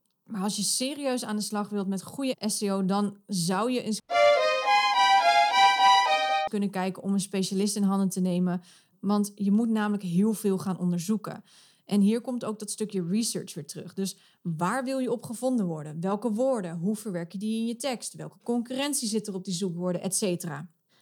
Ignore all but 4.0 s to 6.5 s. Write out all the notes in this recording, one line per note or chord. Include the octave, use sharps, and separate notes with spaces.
D5 F5
C5 D#5
G#5 C6
G5 B5
F5 G#5
G5 B5
G5 B5
D#5 G5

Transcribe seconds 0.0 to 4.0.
Maar als je serieus aan de slag wilt met goede SEO, dan zou je eens